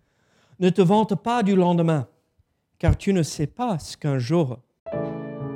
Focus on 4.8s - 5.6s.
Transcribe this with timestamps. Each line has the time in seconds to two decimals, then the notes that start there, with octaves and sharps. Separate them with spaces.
4.86 E5
4.92 C#3 E3 A3 D5
5.40 C#3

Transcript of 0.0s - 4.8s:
Ne te vante pas du lendemain, car tu ne sais pas ce qu'un jour